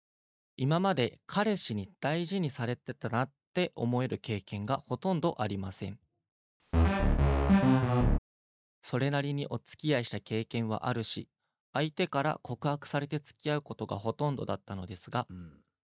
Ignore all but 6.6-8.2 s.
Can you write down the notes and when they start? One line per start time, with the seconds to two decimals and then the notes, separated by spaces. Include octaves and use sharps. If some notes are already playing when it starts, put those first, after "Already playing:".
6.73 E2
6.85 G3
6.99 D1
7.18 C#2
7.49 G3
7.62 C3
7.82 B2
8.01 D1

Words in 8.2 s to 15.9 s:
それなりにお付き合いした経験はあるし、相手から告白されて付き合うことがほとんどだったのですがう、ん。